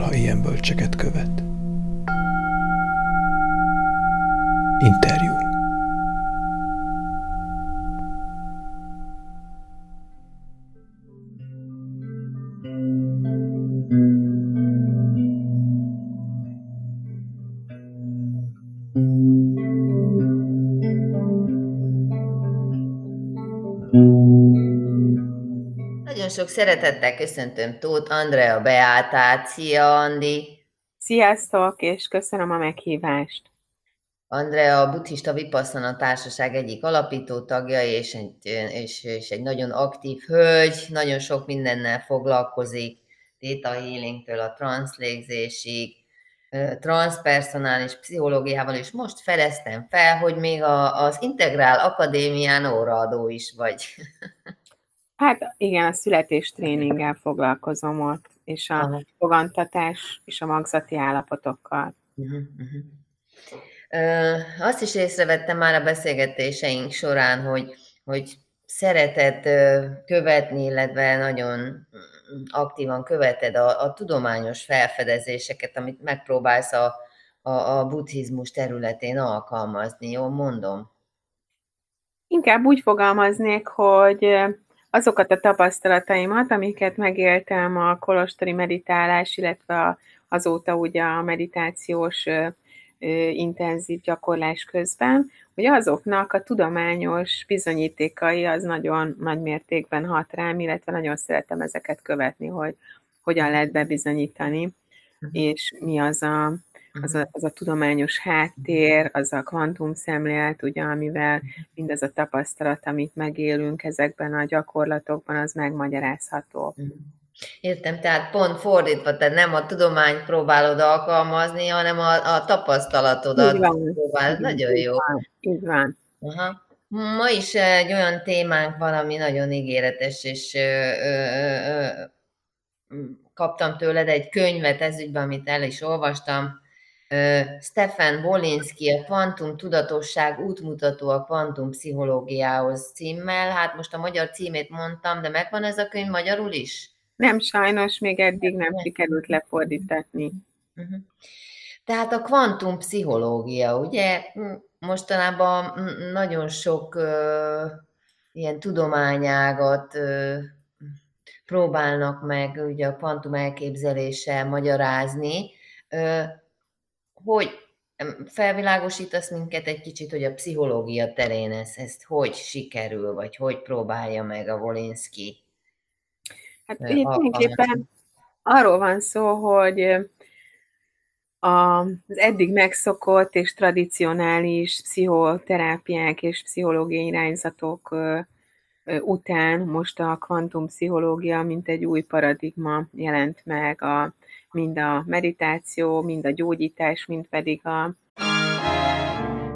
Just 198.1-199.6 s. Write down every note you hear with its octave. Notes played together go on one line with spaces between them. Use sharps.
D#3 G#3 D6 F6 G#6
E2 C#3 D#4 F4 E5 G#5
C#2 A#2 D3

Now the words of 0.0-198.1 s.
ha ilyen bölcseket követ. Interjú. Szeretettel köszöntöm Tóth Andrea Beátát. Szia, Andi! Sziasztok, és köszönöm a meghívást. Andrea a Buddhista Vipassana Társaság egyik alapító tagja, és egy, és, és egy nagyon aktív hölgy, nagyon sok mindennel foglalkozik, Theta Healingtől a transzlégzésig, transpersonális pszichológiával, és most fedeztem fel, hogy még a, az Integrál Akadémián óraadó is vagy. Hát igen, a születéstréninggel foglalkozom ott, és a Aha. fogantatás és a magzati állapotokkal. Uh-huh, uh-huh. Azt is észrevettem már a beszélgetéseink során, hogy, hogy szereted követni, illetve nagyon mm, aktívan követed a, a tudományos felfedezéseket, amit megpróbálsz a, a, a buddhizmus területén alkalmazni, jól mondom? Inkább úgy fogalmaznék, hogy azokat a tapasztalataimat, amiket megéltem a kolostori meditálás, illetve azóta ugye a meditációs intenzív gyakorlás közben, hogy azoknak a tudományos bizonyítékai az nagyon nagy mértékben hat rám, illetve nagyon szeretem ezeket követni, hogy hogyan lehet bebizonyítani, uh-huh. és mi az a, az a, az a tudományos háttér, az a kvantum szemlélet, ugye, amivel mindez a tapasztalat, amit megélünk ezekben a gyakorlatokban, az megmagyarázható. Értem, tehát pont fordítva, te nem a tudományt próbálod alkalmazni, hanem a, a tapasztalatodat így van, próbálod. Nagyon jó. Így van. Aha. Ma is egy olyan témánk van, ami nagyon ígéretes, és ö, ö, ö, kaptam tőled egy könyvet ezügyben, amit el is olvastam. Stefan Bolinski, a Kvantum Tudatosság útmutató a kvantum pszichológiához címmel. Hát most a magyar címét mondtam, de megvan ez a könyv magyarul is? Nem, sajnos még eddig nem sikerült lefordítatni. Uh-huh. Tehát a kvantum pszichológia, ugye mostanában nagyon sok uh, ilyen tudományágat uh, próbálnak meg ugye a kvantum elképzeléssel magyarázni. Uh, hogy felvilágosítasz minket egy kicsit, hogy a pszichológia terén ez, ezt hogy sikerül, vagy hogy próbálja meg a Volinski Hát tulajdonképpen arról van szó, hogy az eddig megszokott és tradicionális pszichoterápiák és pszichológiai irányzatok után most a kvantumpszichológia, mint egy új paradigma jelent meg, a, mind a meditáció, mind a gyógyítás, mind pedig a,